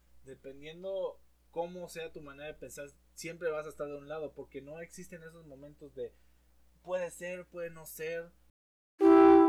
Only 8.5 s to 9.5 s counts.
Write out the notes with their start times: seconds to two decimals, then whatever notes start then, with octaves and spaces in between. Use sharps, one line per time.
9.01 E4 G4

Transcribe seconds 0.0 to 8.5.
Dependiendo cómo sea tu manera de pensar, siempre vas a estar de un lado porque no existen esos momentos de puede ser, puede no ser.